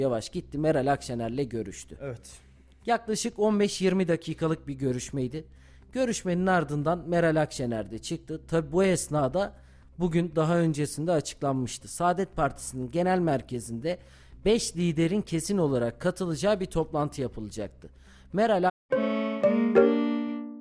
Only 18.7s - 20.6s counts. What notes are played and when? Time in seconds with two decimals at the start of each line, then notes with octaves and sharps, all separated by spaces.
18.92 A3 C#4 C5
19.44 G#3 A#3 D5
19.75 A#3 D4 G4 A#4 C#5